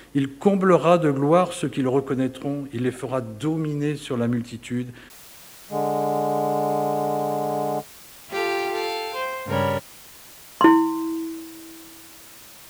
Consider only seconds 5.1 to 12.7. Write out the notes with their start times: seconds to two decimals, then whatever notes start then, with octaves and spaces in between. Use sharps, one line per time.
5.71 D3 G#3
8.29 F4 G4 A4 F5 G5
8.71 A4 F5 G5
9.14 C5
9.47 G2 C#3 G3 A#4 C#5 B5
10.61 E4 C6